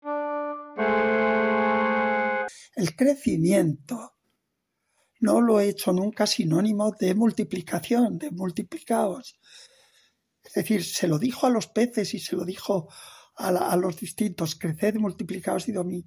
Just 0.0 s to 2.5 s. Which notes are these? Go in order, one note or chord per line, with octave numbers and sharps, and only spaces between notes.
D4
G#3 A3 G#4 C5 F#5